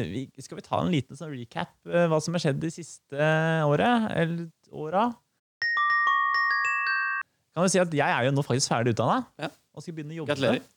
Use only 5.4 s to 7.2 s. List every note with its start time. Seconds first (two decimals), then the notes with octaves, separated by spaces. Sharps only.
5.62 A#6
5.77 D6
5.90 A#6
6.07 C#6
6.34 A#6
6.51 G#6
6.65 E7
6.87 G6